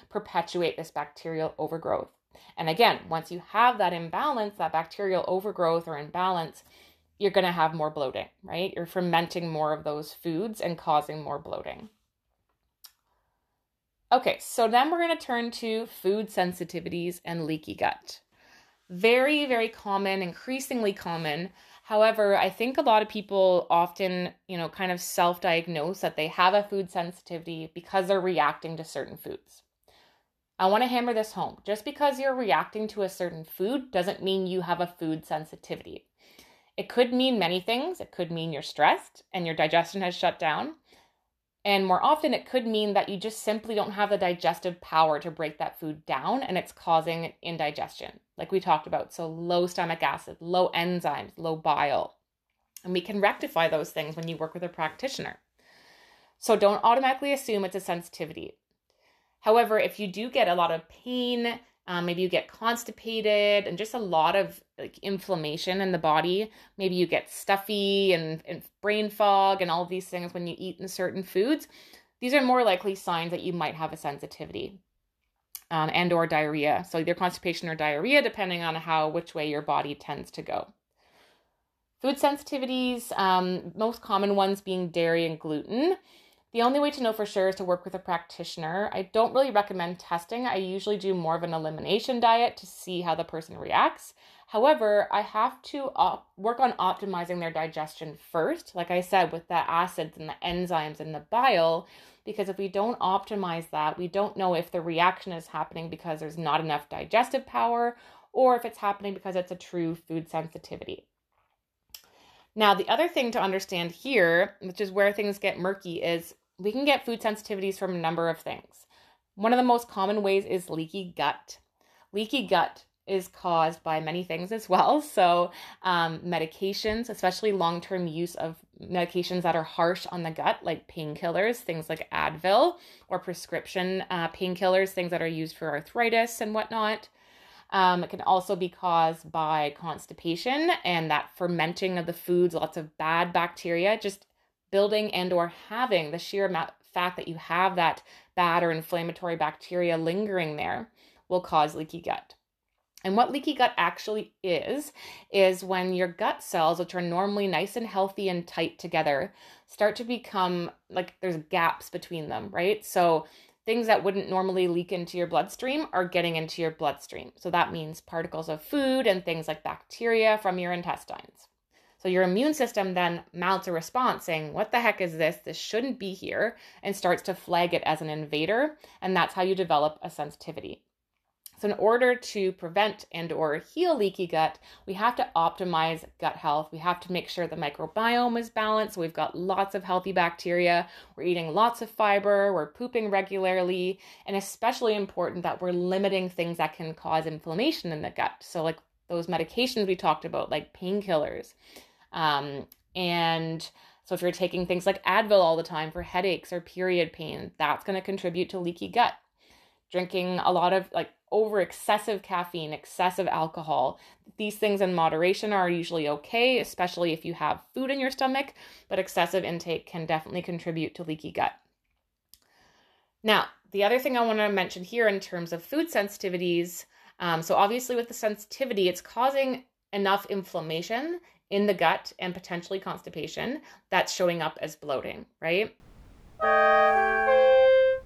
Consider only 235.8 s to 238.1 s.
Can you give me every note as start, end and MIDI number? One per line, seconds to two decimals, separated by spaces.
236.42 237.65 57
236.42 237.65 73
236.42 236.90 75
236.42 237.65 79
236.96 237.18 67
237.29 237.95 72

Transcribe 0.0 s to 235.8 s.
perpetuate this bacterial overgrowth. And again, once you have that imbalance, that bacterial overgrowth or imbalance, you're going to have more bloating, right? You're fermenting more of those foods and causing more bloating. Okay, so then we're going to turn to food sensitivities and leaky gut. Very, very common, increasingly common. However, I think a lot of people often, you know, kind of self diagnose that they have a food sensitivity because they're reacting to certain foods. I want to hammer this home. Just because you're reacting to a certain food doesn't mean you have a food sensitivity. It could mean many things. It could mean you're stressed and your digestion has shut down. And more often, it could mean that you just simply don't have the digestive power to break that food down and it's causing indigestion, like we talked about. So, low stomach acid, low enzymes, low bile. And we can rectify those things when you work with a practitioner. So, don't automatically assume it's a sensitivity. However, if you do get a lot of pain, um, maybe you get constipated and just a lot of like inflammation in the body. Maybe you get stuffy and, and brain fog and all these things when you eat in certain foods. These are more likely signs that you might have a sensitivity um, and or diarrhea. So either constipation or diarrhea, depending on how which way your body tends to go. Food sensitivities, um, most common ones being dairy and gluten. The only way to know for sure is to work with a practitioner. I don't really recommend testing. I usually do more of an elimination diet to see how the person reacts. However, I have to op- work on optimizing their digestion first, like I said, with the acids and the enzymes and the bile, because if we don't optimize that, we don't know if the reaction is happening because there's not enough digestive power or if it's happening because it's a true food sensitivity. Now, the other thing to understand here, which is where things get murky, is we can get food sensitivities from a number of things. One of the most common ways is leaky gut. Leaky gut is caused by many things as well. So, um, medications, especially long term use of medications that are harsh on the gut, like painkillers, things like Advil, or prescription uh, painkillers, things that are used for arthritis and whatnot. Um, it can also be caused by constipation and that fermenting of the foods, lots of bad bacteria, just building and or having the sheer amount, fact that you have that bad or inflammatory bacteria lingering there will cause leaky gut. And what leaky gut actually is, is when your gut cells, which are normally nice and healthy and tight together, start to become like there's gaps between them, right? So things that wouldn't normally leak into your bloodstream are getting into your bloodstream. So that means particles of food and things like bacteria from your intestines. So your immune system then mounts a response saying, What the heck is this? This shouldn't be here, and starts to flag it as an invader. And that's how you develop a sensitivity. So in order to prevent and or heal leaky gut, we have to optimize gut health. We have to make sure the microbiome is balanced. We've got lots of healthy bacteria. We're eating lots of fiber. We're pooping regularly. And especially important that we're limiting things that can cause inflammation in the gut. So like those medications we talked about, like painkillers, um, and so if you're taking things like Advil all the time for headaches or period pain, that's going to contribute to leaky gut. Drinking a lot of like over excessive caffeine, excessive alcohol, these things in moderation are usually okay, especially if you have food in your stomach, but excessive intake can definitely contribute to leaky gut. Now, the other thing I want to mention here in terms of food sensitivities um, so, obviously, with the sensitivity, it's causing enough inflammation in the gut and potentially constipation that's showing up as bloating, right?